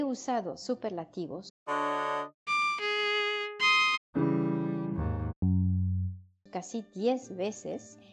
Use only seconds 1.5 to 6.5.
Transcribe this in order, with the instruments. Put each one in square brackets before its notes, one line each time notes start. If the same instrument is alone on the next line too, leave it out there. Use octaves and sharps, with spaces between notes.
[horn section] D3 D4 F#4 C#5 D#5
[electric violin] D6
G#4
C6 D#6
[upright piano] C#3 E3 [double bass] G3
[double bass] D#2 G#2
[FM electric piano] F#2